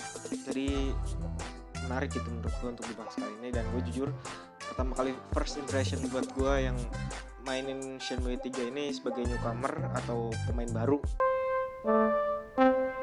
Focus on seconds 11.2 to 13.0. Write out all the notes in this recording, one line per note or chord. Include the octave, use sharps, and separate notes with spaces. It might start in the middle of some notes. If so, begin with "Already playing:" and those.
Already playing: C5
A3 D5
C4 C5